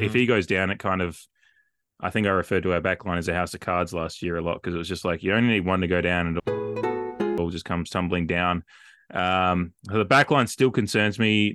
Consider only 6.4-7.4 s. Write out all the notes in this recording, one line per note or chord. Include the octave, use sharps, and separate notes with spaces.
A2 G#4 B4
B4
B3 F#4 A4
G#3 F4 G#4